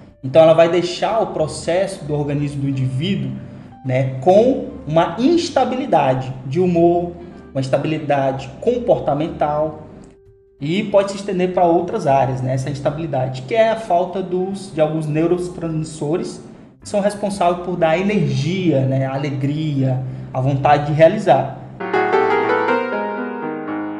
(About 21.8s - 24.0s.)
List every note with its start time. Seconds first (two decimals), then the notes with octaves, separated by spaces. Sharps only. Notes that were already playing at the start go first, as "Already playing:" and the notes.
Already playing: A2 F#3 A3 F4 G4
21.93 A2 F#4 G#4
22.13 G4 A4
22.19 A2
22.30 G#4 A#4
22.43 A2
22.49 A4 B4
22.67 B3 A#4 C5
22.92 G#3
23.17 B3
23.42 D#3
23.67 G#2